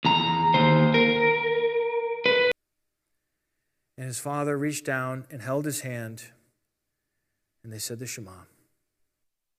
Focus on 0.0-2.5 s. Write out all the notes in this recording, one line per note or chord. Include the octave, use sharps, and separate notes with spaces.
E2 A#5
D#2 C5
A#4
B4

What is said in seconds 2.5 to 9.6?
And his father reached down and held his hand, and they said the Shema.